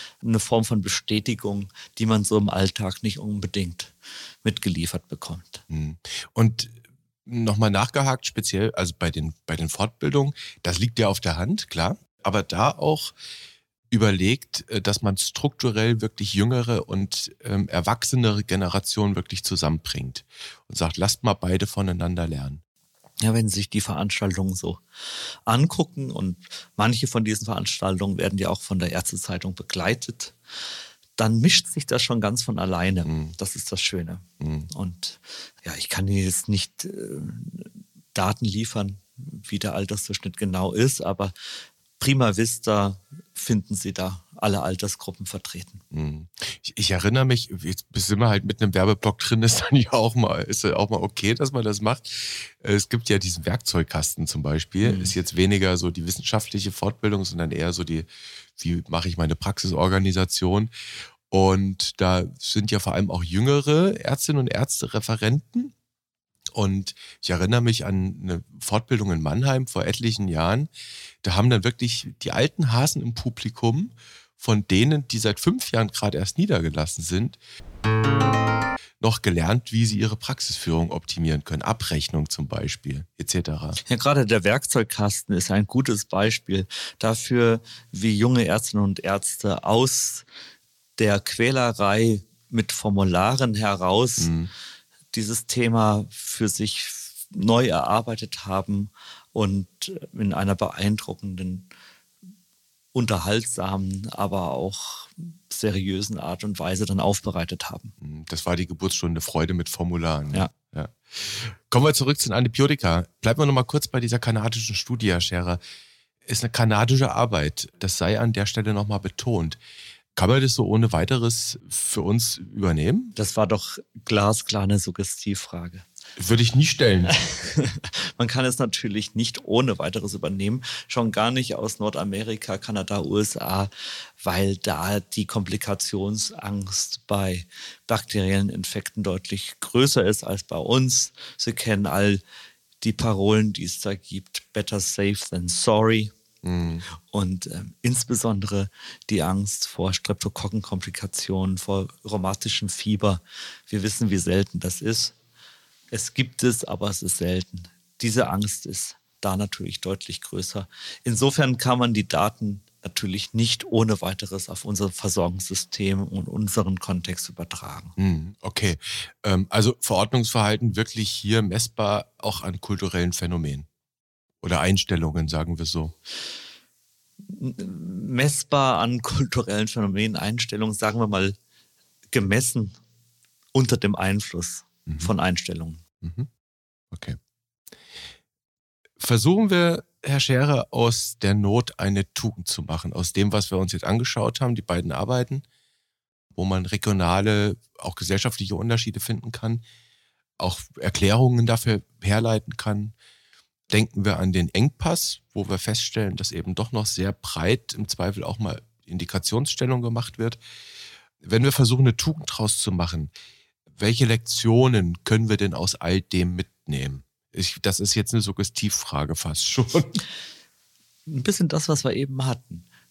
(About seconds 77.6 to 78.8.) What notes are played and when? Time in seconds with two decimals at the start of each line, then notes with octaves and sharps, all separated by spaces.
77.84 A2
78.04 C#3
78.20 C4
78.33 D#5
78.47 A#4
78.61 D5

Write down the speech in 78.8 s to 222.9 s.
noch gelernt, wie sie ihre Praxisführung optimieren können. Abrechnung zum Beispiel, etc. Ja, gerade der Werkzeugkasten ist ein gutes Beispiel dafür, wie junge Ärztinnen und Ärzte aus der Quälerei mit Formularen heraus mhm. dieses Thema für sich neu erarbeitet haben und in einer beeindruckenden, unterhaltsamen, aber auch seriösen Art und Weise dann aufbereitet haben. Mhm, das war die Geburtsstunde Freude mit Formularen. Ja. ja. Kommen wir zurück zu den Antibiotika. Bleiben wir noch mal kurz bei dieser kanadischen Studie, Herr Scherer. Ist eine kanadische Arbeit. Das sei an der Stelle noch mal betont. Kann man das so ohne weiteres für uns übernehmen? Das war doch glasklar eine Suggestivfrage. Würde ich nie stellen. Man kann es natürlich nicht ohne weiteres übernehmen, schon gar nicht aus Nordamerika, Kanada, USA, weil da die Komplikationsangst bei bakteriellen Infekten deutlich größer ist als bei uns. Sie kennen all die Parolen, die es da gibt. Better safe than sorry. Mhm. Und äh, insbesondere die Angst vor Streptokokkenkomplikationen, vor rheumatischem Fieber. Wir wissen, wie selten das ist. Es gibt es, aber es ist selten. Diese Angst ist da natürlich deutlich größer. Insofern kann man die Daten natürlich nicht ohne weiteres auf unser Versorgungssystem und unseren Kontext übertragen. Hm, okay, ähm, also Verordnungsverhalten wirklich hier messbar auch an kulturellen Phänomenen oder Einstellungen, sagen wir so. Messbar an kulturellen Phänomenen, Einstellungen, sagen wir mal gemessen unter dem Einfluss mhm. von Einstellungen. Mhm. Okay. Versuchen wir, Herr Scherer, aus der Not eine Tugend zu machen, aus dem, was wir uns jetzt angeschaut haben, die beiden Arbeiten, wo man regionale, auch gesellschaftliche Unterschiede finden kann, auch Erklärungen dafür herleiten kann. Denken wir an den Engpass, wo wir feststellen, dass eben doch noch sehr breit im Zweifel auch mal Indikationsstellung gemacht wird. Wenn wir versuchen, eine Tugend draus zu machen, welche Lektionen können wir denn aus all dem mitnehmen? Ich, das ist jetzt eine Suggestivfrage fast schon. Ein bisschen das, was wir eben hatten.